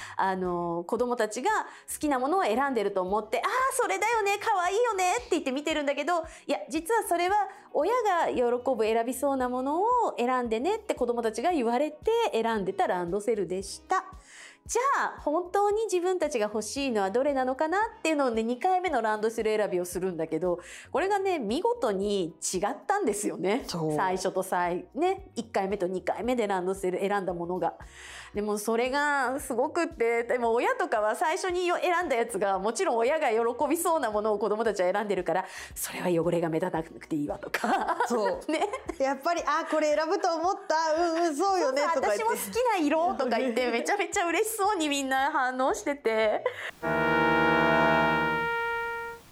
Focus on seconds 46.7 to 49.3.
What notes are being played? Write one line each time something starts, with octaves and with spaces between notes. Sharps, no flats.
D#2 E3 A#4